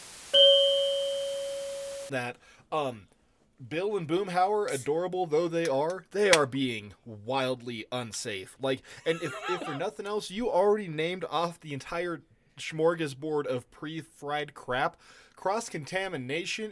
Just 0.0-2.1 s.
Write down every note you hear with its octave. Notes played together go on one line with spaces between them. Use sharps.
C#5 F#7 G7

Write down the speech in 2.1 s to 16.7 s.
that. Um Bill and Boomhauer, adorable though they are, they are being wildly unsafe. Like and if, if for nothing else, you already named off the entire smorgasbord of pre-fried crap. Cross contamination